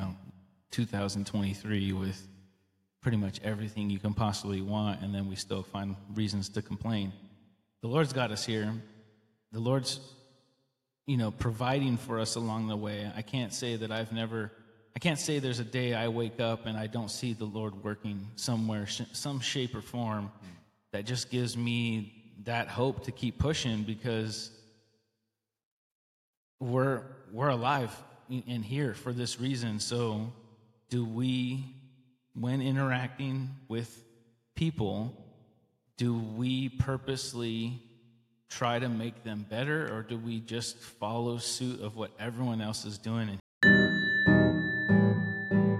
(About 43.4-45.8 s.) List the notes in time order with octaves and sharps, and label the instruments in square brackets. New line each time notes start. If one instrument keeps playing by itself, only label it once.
[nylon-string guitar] E2 B2 G3 D#4 [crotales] A6
[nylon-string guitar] E2 B2 G3 D#4
A2 E3 G3
A2 E3 G3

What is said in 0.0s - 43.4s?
know 2023 with pretty much everything you can possibly want and then we still find reasons to complain the Lord's got us here the Lord's, you know, providing for us along the way. I can't say that I've never, I can't say there's a day I wake up and I don't see the Lord working somewhere, some shape or form that just gives me that hope to keep pushing because we're we're alive in here for this reason. So, do we, when interacting with people, do we purposely try to make them better or do we just follow suit of what everyone else is doing and